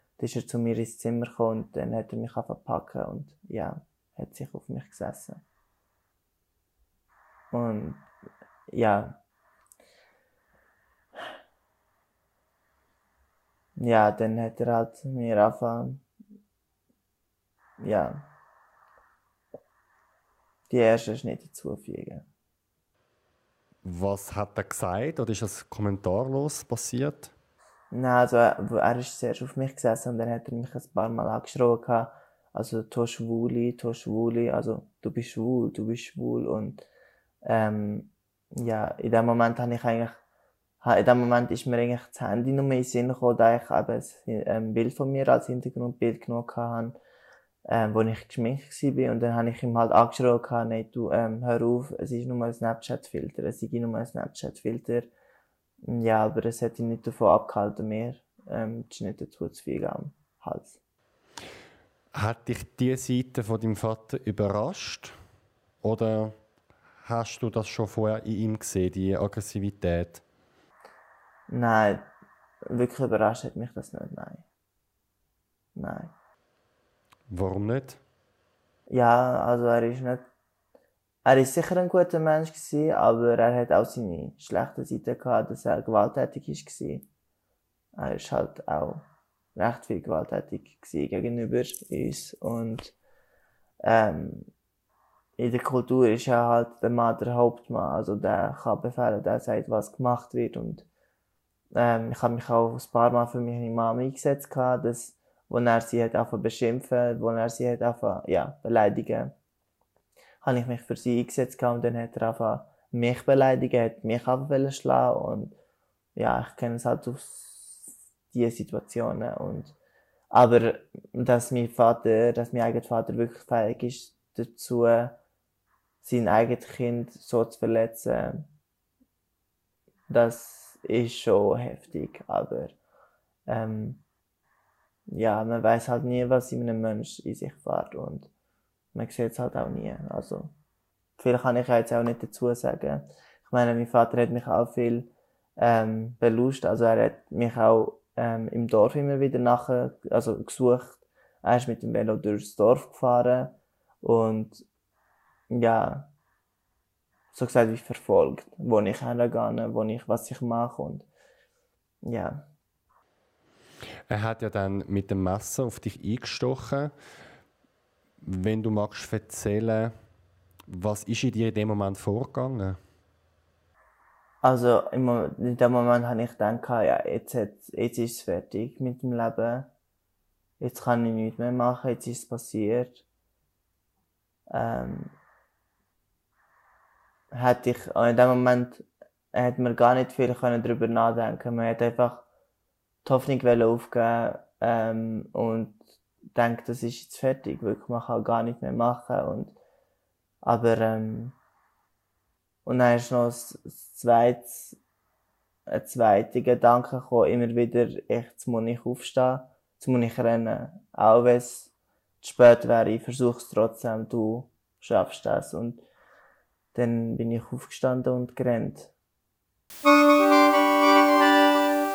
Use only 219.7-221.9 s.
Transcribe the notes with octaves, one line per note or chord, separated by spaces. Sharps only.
D4 C#6 D#6
C#6 D#6
G4
C6 D6
D4 B5 C#6
G4 D6
C#6
C6
D4 A5 B5
G4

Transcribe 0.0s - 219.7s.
Dann ist er zu mir ins Zimmer gekommen und dann hat er mich einfach packen und, ja, hat sich auf mich gesessen. Und ja. Ja, dann hat er halt mir angefangen, ja, die ersten Schnitte zufügen. Was hat er gesagt? Oder ist das kommentarlos passiert? Nein, also er, er ist zuerst auf mich gesessen und dann hat er mich ein paar Mal angeschrien also du Schwuli, du Schwuli, also du bist schwul, du bist schwul und ähm, ja, in dem Moment habe ich eigentlich, in dem Moment ist mir eigentlich das Handy noch mehr in den Sinn gekommen, da ich eben ein Bild von mir als Hintergrundbild genommen habe, ähm, wo ich geschminkt war und dann habe ich ihm halt angeschrieben, nein, du, ähm, hör auf, es ist nur ein Snapchat-Filter, es ist nur ein Snapchat-Filter. Ja, aber es hat ihn nicht davon abgehalten, mehr ähm, die Schnitte zuzufügen am Hals. Hat dich diese Seite von deinem Vater überrascht? Oder hast du das schon vorher in ihm gesehen, die Aggressivität? Nein, wirklich überrascht hat mich das nicht, nein. Nein. Warum nicht? Ja, also er ist nicht. Er ist sicher ein guter Mensch gewesen, aber er hat auch seine schlechten Seiten gehabt, dass er gewalttätig ist Er ist halt auch recht viel gewalttätig gegenüber uns und ähm, in der Kultur ist ja halt der Mann der Hauptmann, also der kann befehlen, der sagt, was gemacht wird und ähm, ich habe mich auch ein paar Mal für meine Mama eingesetzt gehabt, dass, wo er sie hat einfach beschimpfen, wo er sie hat einfach, ja, beleidigen, habe ich mich für sie eingesetzt und dann hat er einfach mich beleidigt, hat mich einfach schlagen und ja, ich kenne es halt aus diese Situationen und aber dass mein Vater, dass mein eigener Vater wirklich fähig ist dazu, sein eigenes Kind so zu verletzen, das ist schon heftig, aber ähm, ja, man weiß halt nie, was in einem Mensch in sich fährt und man sieht es halt auch nie. Also viel kann ich jetzt auch nicht dazu sagen. Ich meine, mein Vater hat mich auch viel ähm, belust, also er hat mich auch ähm, im Dorf immer wieder nachher, also gesucht. Er ist mit dem Velo durchs Dorf gefahren und ja, so gesagt wie verfolgt, wo ich hergehe, wo ich, was ich mache und ja. Er hat ja dann mit dem Messer auf dich eingestochen. Wenn du magst erzählen, was ist in dir in dem Moment vorgegangen? Also in dem Moment habe ich gedacht, ja, jetzt, jetzt, ist es fertig mit dem Leben. Jetzt kann ich nichts mehr machen, jetzt ist es passiert. Ähm, hätte ich, in dem Moment hätte man gar nicht viel können darüber nachdenken. Man hat einfach die Hoffnung aufgeben ähm, und denkt, das ist jetzt fertig, wirklich, man kann gar nicht mehr machen. Und, aber ähm, und dann ist noch ein zweites, ein zweiter Gedanke gekommen, immer wieder, jetzt muss ich aufstehen, jetzt muss ich rennen. Auch wenn es zu spät wäre, ich versuche es trotzdem, du schaffst das. Und dann bin ich aufgestanden und gerannt.